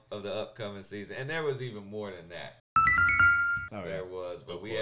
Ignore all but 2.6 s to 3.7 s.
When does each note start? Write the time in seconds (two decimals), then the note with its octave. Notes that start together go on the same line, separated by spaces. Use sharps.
2.76 E6
2.87 B6
2.98 F6
3.09 C#7
3.20 F6